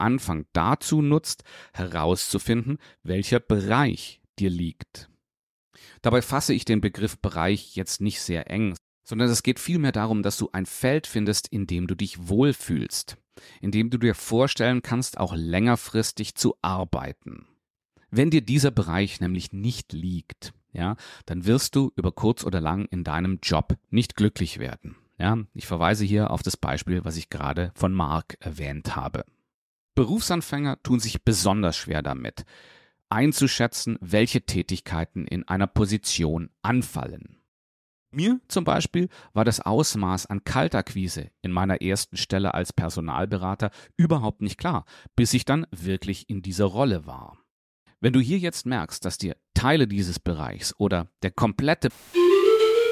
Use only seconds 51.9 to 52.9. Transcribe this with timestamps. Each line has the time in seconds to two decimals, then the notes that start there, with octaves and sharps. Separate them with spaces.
52.15 F4
52.29 G4
52.44 A4
52.59 A4
52.74 A#4